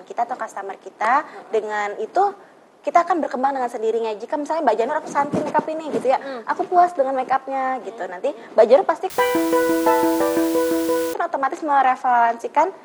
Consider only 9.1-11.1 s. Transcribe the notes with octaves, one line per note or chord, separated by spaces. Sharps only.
B4 G5 B5
E4
B4
E4
B4 E5 A5
E4
B4 D5 G5
E4
B4
E4
B4